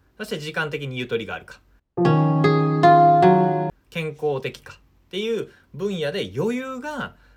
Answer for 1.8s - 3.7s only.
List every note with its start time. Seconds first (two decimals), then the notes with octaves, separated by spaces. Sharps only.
1.97 F3
2.05 D#3 C#4
2.44 G#4
2.83 F4
3.22 F#3